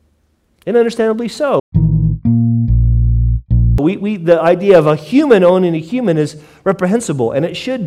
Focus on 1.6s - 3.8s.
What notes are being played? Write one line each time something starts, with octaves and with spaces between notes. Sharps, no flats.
A1 D#3 E3
A#2 A#3
A#1
A#1